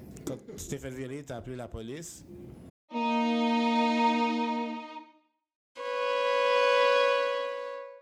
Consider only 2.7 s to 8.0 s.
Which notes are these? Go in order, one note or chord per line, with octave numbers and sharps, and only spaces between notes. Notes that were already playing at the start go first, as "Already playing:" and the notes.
A#3 D#4
B4 C#5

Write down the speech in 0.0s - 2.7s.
quand tu t'es fait violer, t'as appelé la police.